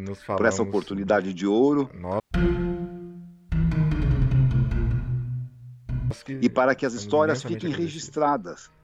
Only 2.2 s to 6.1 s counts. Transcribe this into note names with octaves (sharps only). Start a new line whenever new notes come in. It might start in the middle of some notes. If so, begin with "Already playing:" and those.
F3
E3
D#3
D3
C#3
C3
C#3
C3
A2
A#2
B2
B2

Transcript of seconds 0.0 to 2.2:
por essa oportunidade de ouro